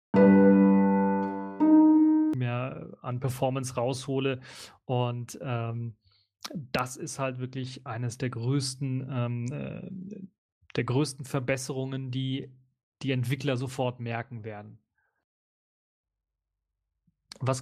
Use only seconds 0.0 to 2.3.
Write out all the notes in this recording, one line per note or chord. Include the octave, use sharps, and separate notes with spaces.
G2 B4
D#4